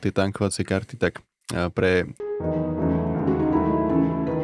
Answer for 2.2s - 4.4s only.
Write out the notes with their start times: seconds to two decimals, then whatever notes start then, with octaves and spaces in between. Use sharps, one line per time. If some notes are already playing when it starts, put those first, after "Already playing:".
Already playing: G#4
2.40 E2 D#3 F#3 B3 D#4
2.78 E2 C#3 F#3 A3
3.15 D#2 C#3 G#3
3.27 F#4
3.39 D#4
3.52 D#3 F#3 A3 E4
3.89 C#3 E3 A3 E4 A4
4.27 D#3 B4